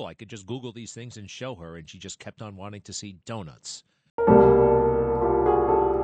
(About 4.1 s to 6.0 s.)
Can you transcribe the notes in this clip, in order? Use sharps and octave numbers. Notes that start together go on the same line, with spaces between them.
A#4
C2 B2 G3 A#3 G4 A4
F4 G4
F#4 G#4
G4 A4